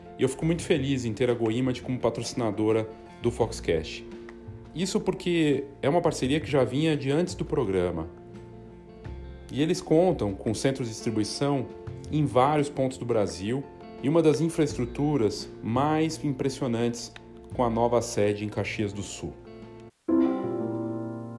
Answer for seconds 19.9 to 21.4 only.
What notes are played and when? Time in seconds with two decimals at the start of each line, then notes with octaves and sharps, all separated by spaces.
20.08 C4 E4 F4
20.25 G3
20.43 A#2
20.60 A#3